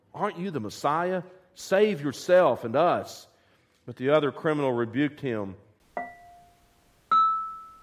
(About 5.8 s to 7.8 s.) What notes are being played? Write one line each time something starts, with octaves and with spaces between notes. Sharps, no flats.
F5
E6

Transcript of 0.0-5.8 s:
Aren't you the Messiah? Save yourself and us. But the other criminal rebuked him.